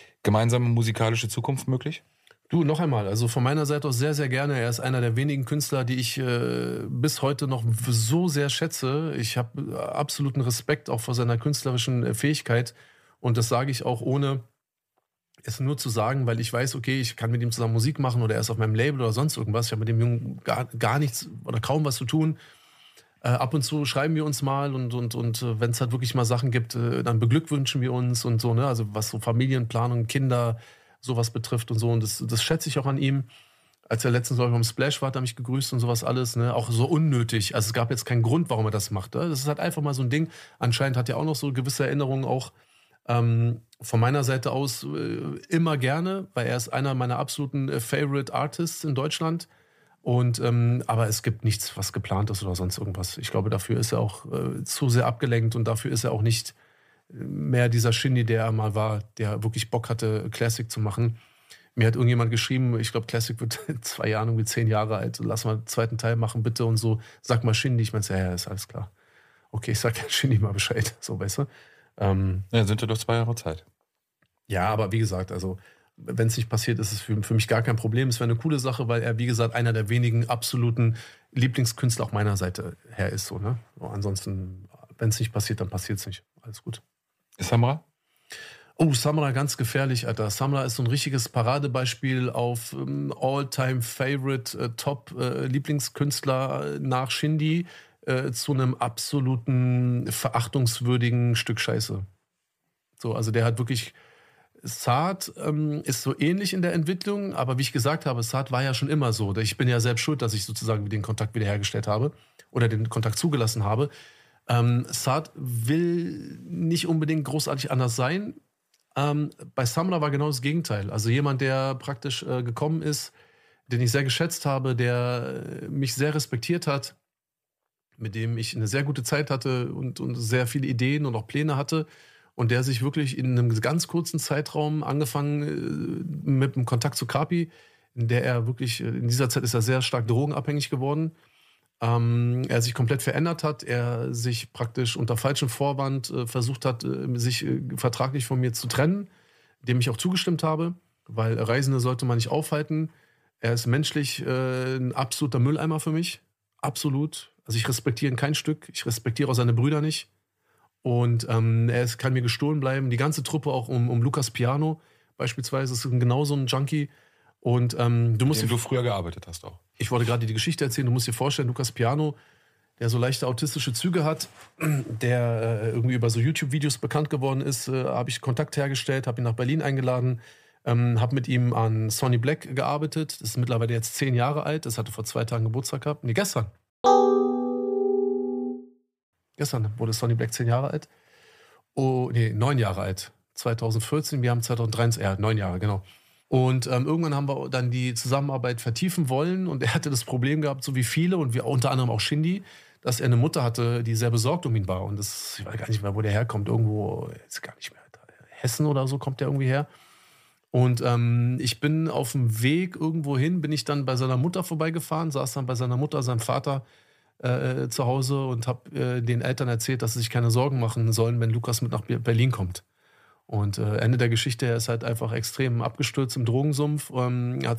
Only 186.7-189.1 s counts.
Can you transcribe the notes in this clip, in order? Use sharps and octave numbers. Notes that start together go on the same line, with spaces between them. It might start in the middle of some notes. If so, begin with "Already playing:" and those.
B3 G4 G#4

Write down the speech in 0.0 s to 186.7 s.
Gemeinsame musikalische Zukunft möglich? Du, noch einmal, also von meiner Seite aus sehr, sehr gerne. Er ist einer der wenigen Künstler, die ich äh, bis heute noch so sehr schätze. Ich habe absoluten Respekt auch vor seiner künstlerischen äh, Fähigkeit. Und das sage ich auch ohne es nur zu sagen, weil ich weiß, okay, ich kann mit ihm zusammen Musik machen oder er ist auf meinem Label oder sonst irgendwas. Ich habe mit dem Jungen gar, gar nichts oder kaum was zu tun. Äh, ab und zu schreiben wir uns mal und, und, und äh, wenn es halt wirklich mal Sachen gibt, äh, dann beglückwünschen wir uns und so, ne? Also was so Familienplanung, Kinder, sowas betrifft und so. Und das, das schätze ich auch an ihm. Als er letztens auch beim Splash war, hat er mich gegrüßt und sowas alles, ne? Auch so unnötig. Also es gab jetzt keinen Grund, warum er das macht. Ne? Das ist halt einfach mal so ein Ding. Anscheinend hat er auch noch so gewisse Erinnerungen auch ähm, von meiner Seite aus äh, immer gerne, weil er ist einer meiner absoluten äh, Favorite Artists in Deutschland. Und ähm, aber es gibt nichts, was geplant ist oder sonst irgendwas. Ich glaube, dafür ist er auch äh, zu sehr abgelenkt und dafür ist er auch nicht mehr dieser Shindy, der er mal war, der wirklich Bock hatte, Classic zu machen. Mir hat irgendjemand geschrieben, ich glaube, Classic wird in zwei Jahren irgendwie zehn Jahre alt. Lass mal einen zweiten Teil machen, bitte und so. Sag mal Shindy. Ich meinte, ja, ja, ist alles klar. Okay, ich sag ja Shindy mal Bescheid. So, weißt du? Ähm, Ja, sind ja doch zwei Jahre Zeit. ja, aber wie gesagt, also wenn es nicht passiert, ist es für, für mich gar kein Problem. Es wäre eine coole Sache, weil er, wie gesagt, einer der wenigen absoluten Lieblingskünstler auch meiner Seite her ist. So, ne? So, ansonsten, wenn es nicht passiert, dann passiert es nicht. Alles gut. Samra? Oh, Samra ganz gefährlich, Alter. Samra ist so ein richtiges Paradebeispiel auf ähm, All-Time-Favorite, äh, Top-Lieblingskünstler äh, nach Shindy äh, zu einem absoluten verachtungswürdigen Stück Scheiße. So, also der hat wirklich. Saad ähm, ist so ähnlich in der Entwicklung, aber wie ich gesagt habe, Saad war ja schon immer so. Ich bin ja selbst schuld, dass ich sozusagen den Kontakt wiederhergestellt habe oder den Kontakt zugelassen habe. Ähm, Saad will nicht unbedingt großartig anders sein. Ähm, bei Samra war genau das Gegenteil. Also jemand, der praktisch äh, gekommen ist, den ich sehr geschätzt habe, der äh, mich sehr respektiert hat, mit dem ich eine sehr gute Zeit hatte und, und sehr viele Ideen und auch Pläne hatte. Und der sich wirklich in einem ganz kurzen Zeitraum angefangen äh, mit dem Kontakt zu Kapi, in der er wirklich, äh, in dieser Zeit ist er sehr stark drogenabhängig geworden. Ähm, er sich komplett verändert hat, er sich praktisch unter falschem Vorwand äh, versucht hat, äh, sich äh, vertraglich von mir zu trennen, dem ich auch zugestimmt habe, weil Reisende sollte man nicht aufhalten. Er ist menschlich äh, ein absoluter Mülleimer für mich. Absolut. Also ich respektiere ihn kein Stück. Ich respektiere auch seine Brüder nicht. Und ähm, er ist, kann mir gestohlen bleiben. Die ganze Truppe auch um, um Lukas Piano beispielsweise ist genauso ein Junkie. Und ähm, du musst Dem dir du früher gearbeitet hast auch. ich wollte gerade die Geschichte erzählen. Du musst dir vorstellen, Lukas Piano, der so leichte autistische Züge hat, der äh, irgendwie über so YouTube-Videos bekannt geworden ist, äh, habe ich Kontakt hergestellt, habe ihn nach Berlin eingeladen, ähm, habe mit ihm an Sonny Black gearbeitet. Das ist mittlerweile jetzt zehn Jahre alt. Das hatte vor zwei Tagen Geburtstag gehabt. Nee, gestern.